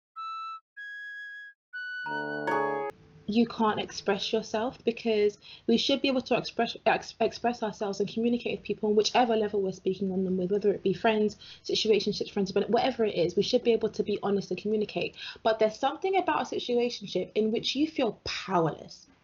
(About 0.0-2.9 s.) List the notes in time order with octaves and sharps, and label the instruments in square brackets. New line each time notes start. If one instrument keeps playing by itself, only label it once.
[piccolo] E6
G#6
F#6
[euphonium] D2 [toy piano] A#5
[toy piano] E4 [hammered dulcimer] G#4 C#5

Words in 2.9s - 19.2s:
you can't express yourself because we should be able to express ex, express ourselves and communicate with people on whichever level we're speaking on them with, whether it be friends, situationships, friends, but whatever it is, we should be able to be honest and communicate. But there's something about a situationship in which you feel powerless